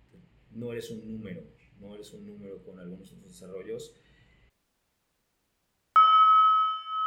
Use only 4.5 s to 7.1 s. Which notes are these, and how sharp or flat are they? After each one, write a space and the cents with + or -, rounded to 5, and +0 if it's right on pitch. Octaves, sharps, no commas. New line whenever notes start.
E6 -45